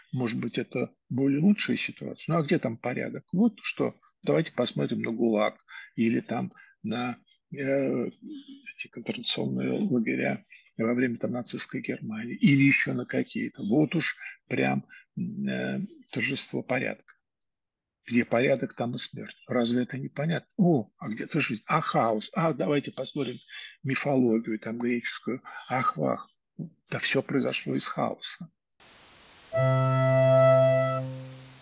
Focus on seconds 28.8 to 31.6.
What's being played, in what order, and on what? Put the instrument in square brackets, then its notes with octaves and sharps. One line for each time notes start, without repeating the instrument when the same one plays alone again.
[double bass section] C3 [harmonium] E5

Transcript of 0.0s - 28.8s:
Может быть, это более лучшая ситуация. Ну а где там порядок? Вот что. Давайте посмотрим на ГУЛАГ или там на э, эти концентрационные лагеря во время там, нацистской Германии или еще на какие-то. Вот уж прям э, торжество порядка. Где порядок, там и смерть. Разве это непонятно? О, а где-то жизнь. А хаос. А, давайте посмотрим мифологию там греческую. Ах, вах. Да все произошло из хаоса.